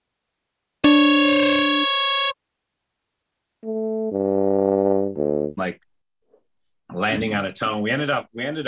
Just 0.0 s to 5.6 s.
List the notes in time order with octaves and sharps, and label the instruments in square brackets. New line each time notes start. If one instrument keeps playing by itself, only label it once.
[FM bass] D4 [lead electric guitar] C5 C#5
[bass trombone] A3
G2
D2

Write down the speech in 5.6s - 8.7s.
like landing on a tone. We ended up we ended